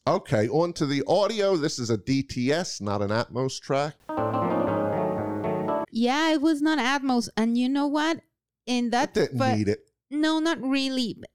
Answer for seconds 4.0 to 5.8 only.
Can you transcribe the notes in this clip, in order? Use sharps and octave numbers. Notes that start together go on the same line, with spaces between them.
D#4
A2 C4 D4
C4 D4
F3 A#3
C#4 D#4
D4
G#2 C#4 D#4
D#3 F#3 A3
G#2
D#3 F#3 A3
D4 E4